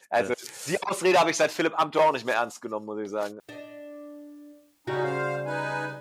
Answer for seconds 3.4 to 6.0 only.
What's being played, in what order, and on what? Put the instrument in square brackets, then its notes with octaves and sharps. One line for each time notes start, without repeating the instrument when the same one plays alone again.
[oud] D4 D#5
[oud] C#3 G3 F#4 [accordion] C#4 D#4
[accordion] C5 F5
D#4 B4 G#5